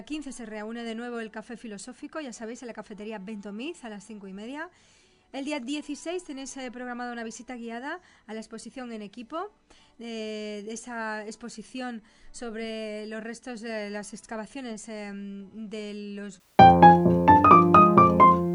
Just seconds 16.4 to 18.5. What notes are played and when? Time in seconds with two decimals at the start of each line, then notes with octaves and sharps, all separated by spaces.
16.59 F2 G5
16.82 F3 G#5
17.05 F2
17.28 G2 A5
17.44 D#6
17.51 F3 D6
17.74 G#3 D#6
17.97 F2 D6
18.20 F3 C6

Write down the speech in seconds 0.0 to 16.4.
15 se reúne de nuevo el Café Filosófico, ya sabéis, en la cafetería Bentomiz a las cinco y media. El día 16 tenéis eh, programada una visita guiada a la exposición en equipo, de esa exposición sobre los restos de las excavaciones em, de los